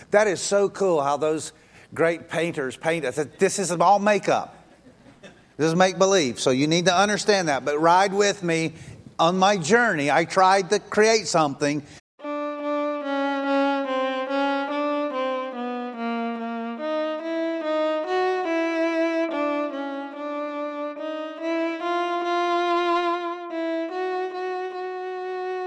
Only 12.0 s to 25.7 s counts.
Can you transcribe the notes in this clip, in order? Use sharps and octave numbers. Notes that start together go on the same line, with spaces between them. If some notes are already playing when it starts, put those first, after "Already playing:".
D4
D4
C#4
C#4
C4
C#4
D4
C4
B3
A#3
A#3
D#4
E4
D#4
F#4
E4
D4
C#4
D4
D#4
E4
F4
F4
E4
F#4
F#4
F#4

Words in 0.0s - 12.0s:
That is so cool how those great painters paint. I said, This is all makeup. This is make believe. So you need to understand that. But ride with me on my journey. I tried to create something